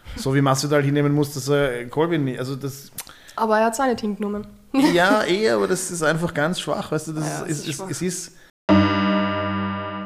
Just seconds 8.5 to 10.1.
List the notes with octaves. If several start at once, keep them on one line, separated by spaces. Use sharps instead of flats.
G2 D#4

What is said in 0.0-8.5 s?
So wie Masvidal hinnehmen muss, dass er Colby nicht, also das, Aber er hat es auch nicht hingenommen. ja, eh, aber das ist einfach ganz schwach, weißt du, das Ja, ist, es es, ist es, ist